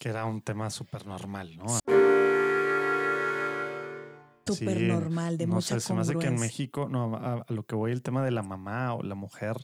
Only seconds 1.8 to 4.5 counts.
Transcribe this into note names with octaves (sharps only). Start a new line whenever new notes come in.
A#2 D3 A#3 C#4 D4 G4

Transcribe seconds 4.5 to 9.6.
Súper normal, de no mucha sé, se me hace que en México, no, a lo que voy, el tema de la mamá o la mujer